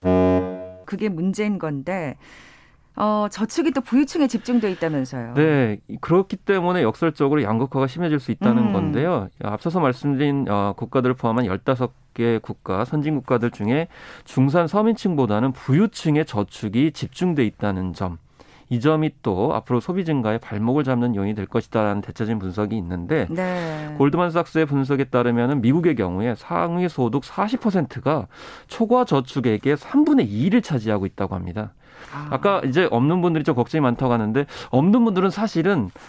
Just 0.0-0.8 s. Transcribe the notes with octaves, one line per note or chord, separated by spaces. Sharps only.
F#2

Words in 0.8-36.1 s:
그게 문제인 건데 어, 저축이 또 부유층에 집중돼 있다면서요. 네. 그렇기 때문에 역설적으로 양극화가 심해질 수 있다는 음. 건데요. 앞서서 말씀드린 어, 국가들을 포함한 15개 국가, 선진 국가들 중에 중산 서민층보다는 부유층의 저축이 집중돼 있다는 점. 이 점이 또 앞으로 소비 증가에 발목을 잡는 요인이 될 것이다라는 대체적인 분석이 있는데 네. 골드만삭스의 분석에 따르면 미국의 경우에 상위 소득 40%가 초과 저축액의 3분의 2를 차지하고 있다고 합니다. 아. 까 이제 없는 분들이 좀 걱정이 많다고 하는데 없는 분들은 사실은